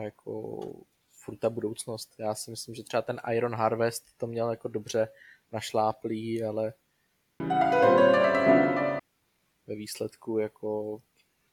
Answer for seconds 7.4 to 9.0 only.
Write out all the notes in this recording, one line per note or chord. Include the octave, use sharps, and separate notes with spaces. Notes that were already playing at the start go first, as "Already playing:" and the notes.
Already playing: C#3 E3 G3
F#5
F5
B4
A#2 G3 C4 C5
C#5
D5
E5
E5
C#3 F#3 B3 D4 F4
D5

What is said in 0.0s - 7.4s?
jako furt ta budoucnost. Já si myslím, že třeba ten Iron Harvest to měl jako dobře našláplý, ale